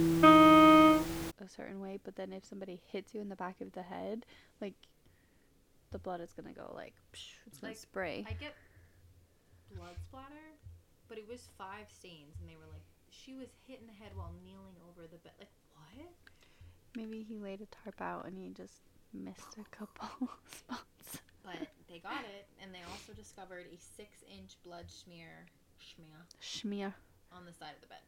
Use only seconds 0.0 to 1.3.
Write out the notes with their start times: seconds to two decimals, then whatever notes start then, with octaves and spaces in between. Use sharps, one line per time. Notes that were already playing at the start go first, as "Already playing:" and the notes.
Already playing: E3
0.23 D#4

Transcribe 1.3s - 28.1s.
a certain way. But then if somebody hits you in the back of the head, like the blood is gonna go like psh, it's gonna spray. I get blood splatter, but it was five stains, and they were like, she was hit in the head while kneeling over the bed. Like, what? Maybe he laid a tarp out and he just missed a couple spots. But they got it, and they also discovered a six-inch blood smear, smear Schmear, on the side of the bed.